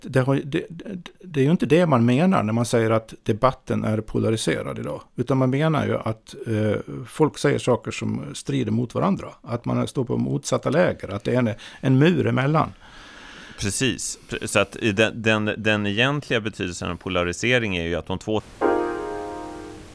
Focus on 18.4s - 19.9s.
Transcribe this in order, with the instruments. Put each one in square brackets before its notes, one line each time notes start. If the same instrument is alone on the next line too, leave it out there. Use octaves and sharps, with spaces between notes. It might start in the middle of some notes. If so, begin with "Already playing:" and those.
[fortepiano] C4 D#4 F4 G4 G#4 A#4